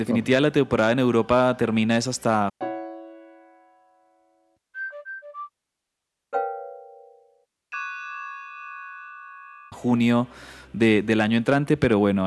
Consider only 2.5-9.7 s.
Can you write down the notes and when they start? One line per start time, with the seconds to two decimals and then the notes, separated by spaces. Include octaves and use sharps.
2.61 E4 C#5 F#5
4.75 G6
4.91 D5
5.05 G6
5.21 D5
5.33 D6
6.33 A#4 B4 C#5 F5 G5
7.72 C#6 D6 F#6 G#6 D#7 E7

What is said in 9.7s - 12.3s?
junio de- del año entrante, pero bueno,